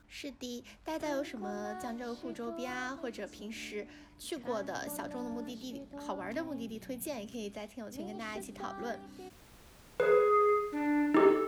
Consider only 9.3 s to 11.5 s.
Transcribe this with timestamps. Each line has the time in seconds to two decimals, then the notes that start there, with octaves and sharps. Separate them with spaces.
10.00 G#4 B4
10.72 D4
11.14 D#4 G4 A4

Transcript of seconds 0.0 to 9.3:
是的，大家有什么江浙沪周边啊，或者平时去过的小众的目的地、好玩的目的地推荐，也可以在听友群跟大家一起讨论，